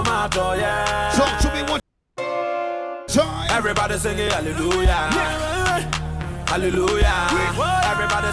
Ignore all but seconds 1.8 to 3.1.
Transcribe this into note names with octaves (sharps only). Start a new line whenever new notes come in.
C#4 D4 F4 C5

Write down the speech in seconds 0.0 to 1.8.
my door, yeah. Talk to me one